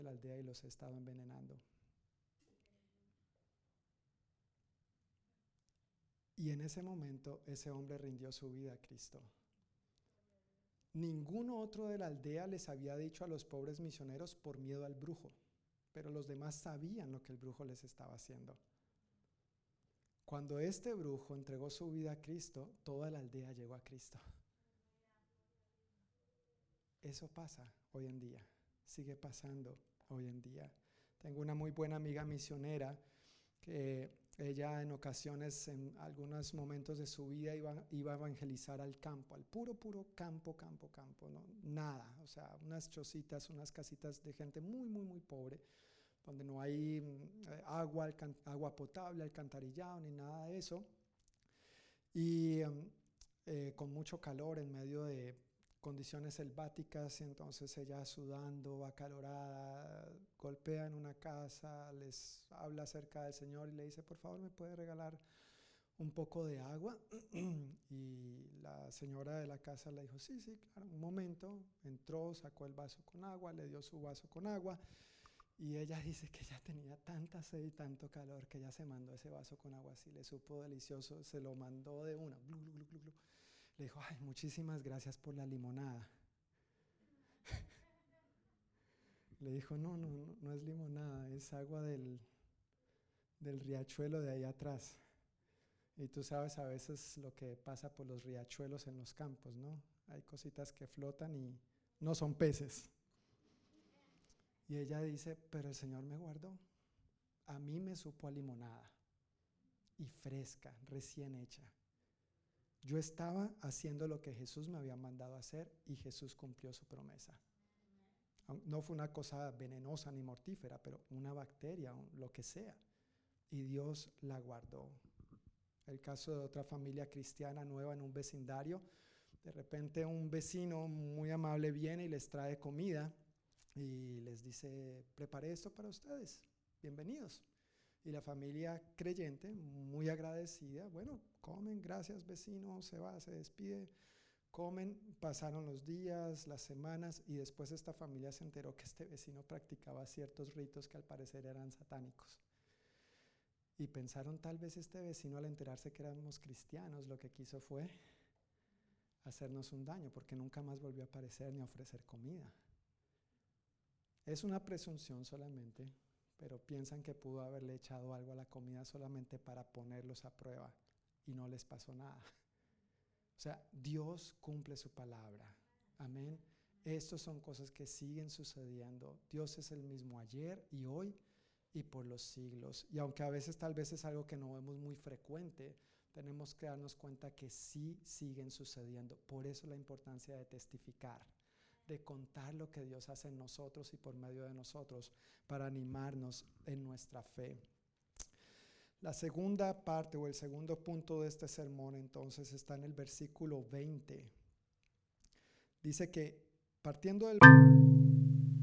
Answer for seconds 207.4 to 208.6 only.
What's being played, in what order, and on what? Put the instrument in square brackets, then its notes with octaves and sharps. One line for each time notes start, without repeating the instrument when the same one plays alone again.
[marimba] B2 D3 C4 G6 A6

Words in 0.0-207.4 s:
la aldea y los he estado envenenando. Y en ese momento ese hombre rindió su vida a Cristo. Ninguno otro de la aldea les había dicho a los pobres misioneros por miedo al brujo, pero los demás sabían lo que el brujo les estaba haciendo. Cuando este brujo entregó su vida a Cristo, toda la aldea llegó a Cristo. Eso pasa hoy en día, sigue pasando hoy en día. Tengo una muy buena amiga misionera que ella en ocasiones, en algunos momentos de su vida, iba, iba, a evangelizar al campo, al puro, puro campo, campo, campo, ¿no? nada, o sea, unas chocitas, unas casitas de gente muy, muy, muy pobre, donde no hay mm, agua, agua potable, alcantarillado, ni nada de eso, y eh, con mucho calor en medio de condiciones selváticas, entonces ella sudando, acalorada, golpea en una casa, les habla acerca del Señor y le dice, por favor, ¿me puede regalar un poco de agua? y la señora de la casa le dijo, sí, sí, claro, un momento, entró, sacó el vaso con agua, le dio su vaso con agua. Y ella dice que ya tenía tanta sed y tanto calor que ya se mandó ese vaso con agua así, le supo delicioso, se lo mandó de una. Le dijo, ay, muchísimas gracias por la limonada. Le dijo, no, no, no, es limonada, es agua del, del riachuelo de ahí atrás. Y tú sabes a veces lo que pasa por los riachuelos en los campos, ¿no? Hay cositas que flotan y no son peces. Y ella dice, pero el Señor me guardó. A mí me supo a limonada y fresca, recién hecha. Yo estaba haciendo lo que Jesús me había mandado hacer y Jesús cumplió su promesa. No fue una cosa venenosa ni mortífera, pero una bacteria, lo que sea. Y Dios la guardó. El caso de otra familia cristiana nueva en un vecindario. De repente un vecino muy amable viene y les trae comida y les dice, preparé esto para ustedes, bienvenidos. Y la familia creyente, muy agradecida, bueno, comen, gracias vecino, se va, se despide, comen, pasaron los días, las semanas y después esta familia se enteró que este vecino practicaba ciertos ritos que al parecer eran satánicos. Y pensaron tal vez este vecino al enterarse que éramos cristianos lo que quiso fue hacernos un daño porque nunca más volvió a aparecer ni a ofrecer comida. Es una presunción solamente, pero piensan que pudo haberle echado algo a la comida solamente para ponerlos a prueba y no les pasó nada. O sea, Dios cumple su palabra. Amén. Estas son cosas que siguen sucediendo. Dios es el mismo ayer y hoy y por los siglos. Y aunque a veces tal vez es algo que no vemos muy frecuente, tenemos que darnos cuenta que sí siguen sucediendo. Por eso la importancia de testificar de contar lo que Dios hace en nosotros y por medio de nosotros para animarnos en nuestra fe. La segunda parte o el segundo punto de este sermón entonces está en el versículo 20. Dice que partiendo del